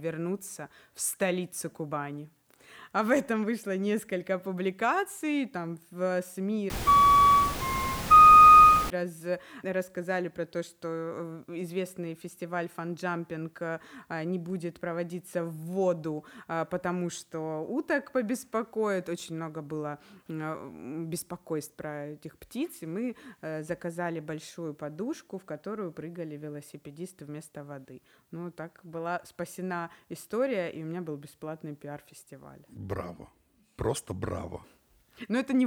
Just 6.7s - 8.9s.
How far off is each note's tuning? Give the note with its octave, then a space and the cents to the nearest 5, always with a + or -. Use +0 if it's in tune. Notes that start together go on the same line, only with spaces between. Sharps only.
C#6 +45
C6 +25
D#6 -5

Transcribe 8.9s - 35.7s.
раз, рассказали про то, что э, известный фестиваль фанджампинг э, не будет проводиться в воду, э, потому что уток побеспокоит. Очень много было беспокойств про этих птиц, и мы заказали большую подушку, в которую прыгали велосипедисты вместо воды. Ну, так была спасена история, и у меня был бесплатный пиар-фестиваль. Браво. Просто браво. Но это не